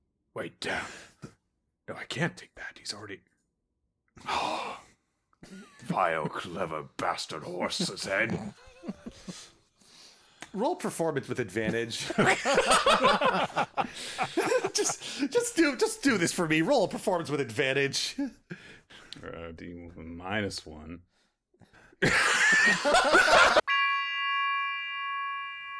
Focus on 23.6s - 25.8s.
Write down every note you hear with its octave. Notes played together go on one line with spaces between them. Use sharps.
C#6 G#6 B6 D7 F7